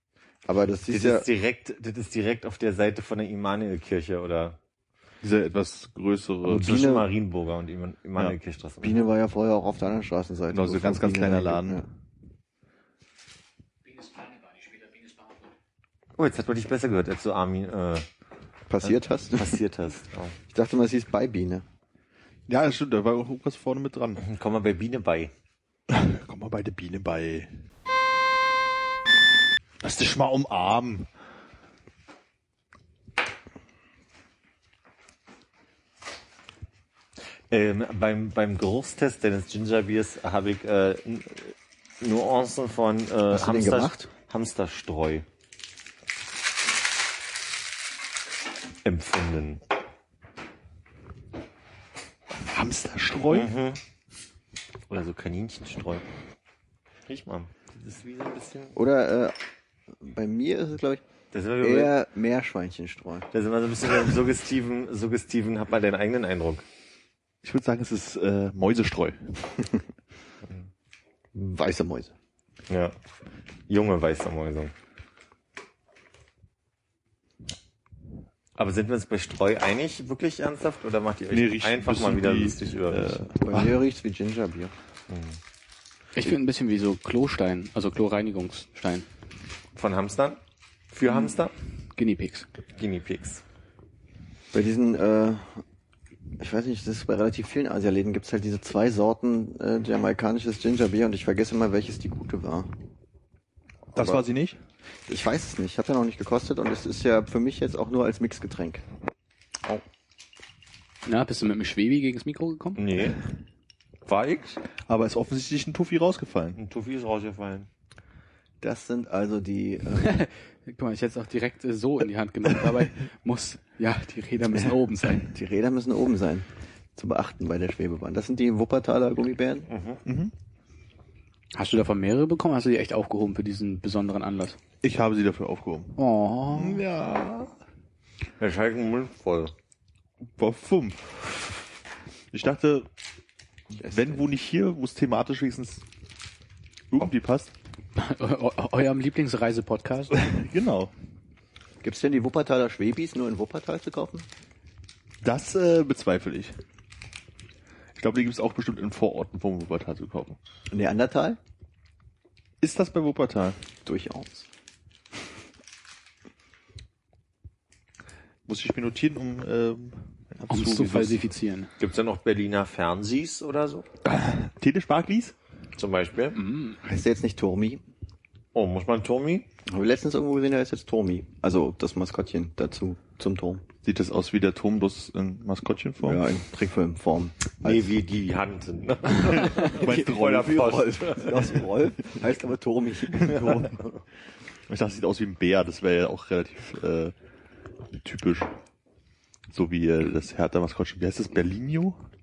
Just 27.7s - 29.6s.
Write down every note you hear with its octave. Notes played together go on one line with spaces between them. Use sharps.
C5
A6